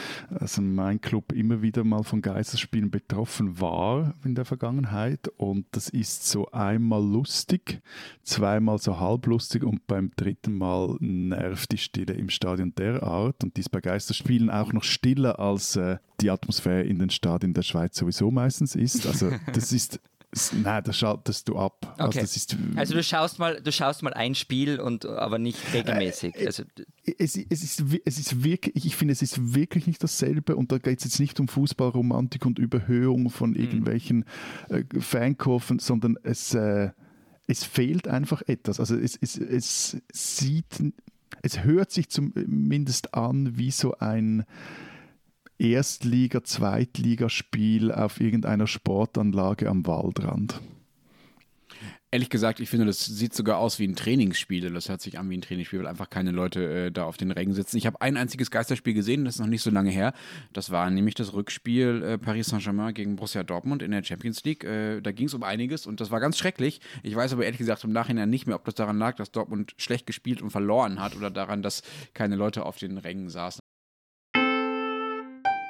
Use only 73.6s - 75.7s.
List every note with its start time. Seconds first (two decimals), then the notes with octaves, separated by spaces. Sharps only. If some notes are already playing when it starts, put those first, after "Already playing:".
74.35 C4 A4
75.45 G5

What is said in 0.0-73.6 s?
also mein Club immer wieder mal von Geisterspielen betroffen war in der Vergangenheit und das ist so einmal lustig, zweimal so halblustig und beim dritten Mal nervt die Stille im Stadion derart und die ist bei Geisterspielen auch noch stiller als äh, die Atmosphäre in den Stadien der Schweiz sowieso meistens ist. Also das ist Nein, da schaltest du ab. Also okay. Also, ist, also, du schaust mal, du schaust mal ein Spiel und aber nicht regelmäßig. Äh, also es, es, ist, es ist wirklich, ich finde, es ist wirklich nicht dasselbe und da geht es jetzt nicht um Fußballromantik und Überhöhung von mhm. irgendwelchen äh, Fankurven, sondern es, äh, es fehlt einfach etwas. Also es, es, es sieht, es hört sich zumindest an wie so ein Erstliga-, Zweitligaspiel auf irgendeiner Sportanlage am Waldrand. Ehrlich gesagt, ich finde, das sieht sogar aus wie ein Trainingsspiel. Das hört sich an wie ein Trainingsspiel, weil einfach keine Leute äh, da auf den Rängen sitzen. Ich habe ein einziges Geisterspiel gesehen, das ist noch nicht so lange her. Das war nämlich das Rückspiel äh, Paris Saint-Germain gegen Borussia Dortmund in der Champions League. Äh, da ging es um einiges und das war ganz schrecklich. Ich weiß aber ehrlich gesagt im Nachhinein nicht mehr, ob das daran lag, dass Dortmund schlecht gespielt und verloren hat oder daran, dass keine Leute auf den Rängen saßen.